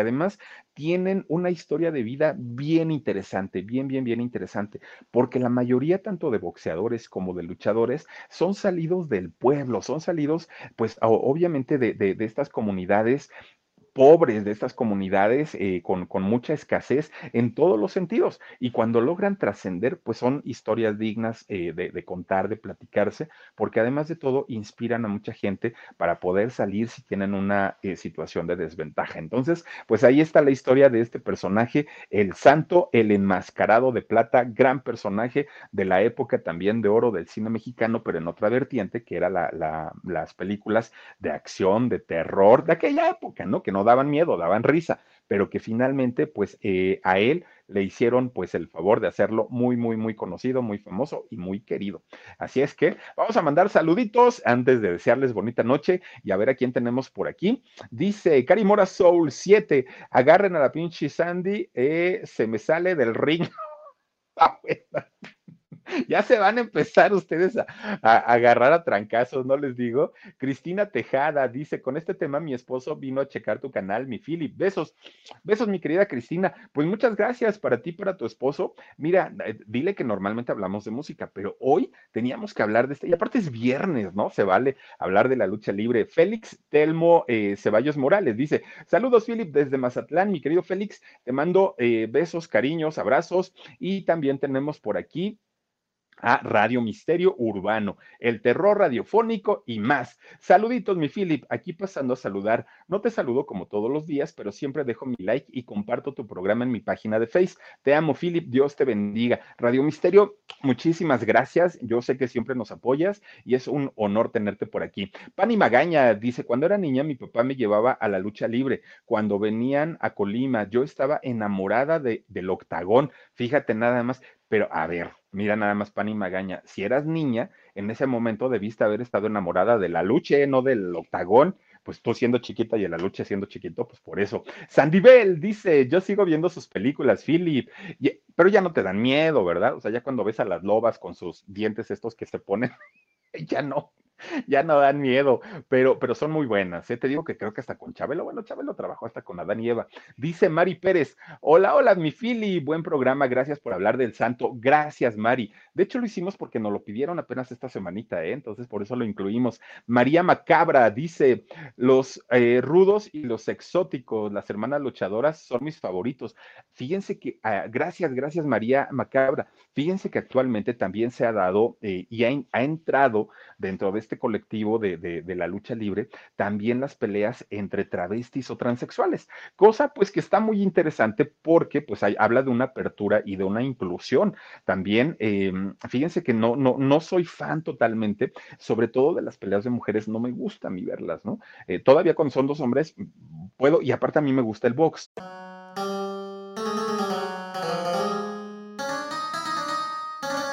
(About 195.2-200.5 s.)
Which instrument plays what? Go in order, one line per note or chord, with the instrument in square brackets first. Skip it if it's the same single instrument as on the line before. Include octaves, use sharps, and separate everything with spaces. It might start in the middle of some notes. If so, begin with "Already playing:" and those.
Already playing: [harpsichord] F#3
G3
A3
G#3
A3
G#3
G3
F#3
F#3
E3
F3
F3
G3
G#3
C#4
D4
D#4
E4
D#4
D4
D#4
C#4
D4
C#4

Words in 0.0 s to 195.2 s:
además tienen una historia de vida bien interesante, bien, bien, bien interesante, porque la mayoría tanto de boxeadores como de luchadores son salidos del pueblo, son salidos pues obviamente de, de, de estas comunidades pobres, de estas comunidades eh, con, mucha escasez en todos los sentidos. Y cuando logran trascender, pues son historias dignas eh, de, contar, de platicarse, porque además de todo inspiran a mucha gente para poder salir si tienen una eh, situación de desventaja. Entonces, pues ahí está la historia de este personaje, el santo, el enmascarado de plata, gran personaje de la época también de oro del cine mexicano, pero en otra vertiente, que era la, las películas de acción, de terror de aquella época, ¿no? Que no daban miedo, daban risa, pero que finalmente pues eh, a él le hicieron pues el favor de hacerlo muy, muy, muy conocido, muy famoso y muy querido. Así es que vamos a mandar saluditos antes de desearles bonita noche y a ver a quién tenemos por aquí. Dice Cari Mora Soul 7, agarren a la pinche Sandy, eh, se me sale del ring. Ya se van a empezar ustedes a, agarrar a trancazos, ¿no les digo? Cristina Tejada dice, con este tema mi esposo vino a checar tu canal, mi Philip. Besos, besos, mi querida Cristina. Pues muchas gracias para ti, para tu esposo. Mira, eh, dile que normalmente hablamos de música, pero hoy teníamos que hablar de este, y aparte es viernes, ¿no? Se vale hablar de la lucha libre. Félix Telmo eh, Ceballos Morales dice, saludos, Philip, desde Mazatlán, mi querido Félix, te mando eh, besos, cariños, abrazos, y también tenemos por aquí a Radio Misterio Urbano, el terror radiofónico y más. Saluditos, mi Philip, aquí pasando a saludar. No te saludo como todos los días, pero siempre dejo mi like y comparto tu programa en mi página de Face. Te amo, Philip, Dios te bendiga. Radio Misterio, muchísimas gracias. Yo sé que siempre nos apoyas y es un honor tenerte por aquí. Pani Magaña dice, cuando era niña mi papá me llevaba a la lucha libre. Cuando venían a Colima, yo estaba enamorada de, del octagón. Fíjate nada más, pero a ver, mira nada más Pani Magaña, si eras niña, en ese momento debiste haber estado enamorada de la lucha, no del octagón, pues tú siendo chiquita y la lucha siendo chiquito, pues por eso. Sandy Bell dice, yo sigo viendo sus películas, Philip, pero ya no te dan miedo, ¿verdad? O sea, ya cuando ves a las lobas con sus dientes estos que se ponen, ya no. Ya no dan miedo, pero, pero son muy buenas. ¿eh? Te digo que creo que hasta con Chabelo, bueno, Chabelo trabajó hasta con Adán y Eva. Dice Mari Pérez, hola, hola, mi Fili, buen programa, gracias por hablar del santo. Gracias, Mari. De hecho, lo hicimos porque nos lo pidieron apenas esta semanita, ¿eh? entonces por eso lo incluimos. María Macabra dice, los eh, rudos y los exóticos, las hermanas luchadoras son mis favoritos. Fíjense que, ah, gracias, gracias María Macabra. Fíjense que actualmente también se ha dado eh, y ha, ha entrado dentro de este colectivo de, la lucha libre también las peleas entre travestis o transexuales, cosa pues que está muy interesante porque pues habla de una apertura y de una inclusión. También, em, fíjense que no, no, no soy fan totalmente, sobre todo de las peleas de mujeres, no me gusta a mí verlas, ¿no? Eh, todavía cuando son dos hombres, puedo, y aparte a mí me gusta el box.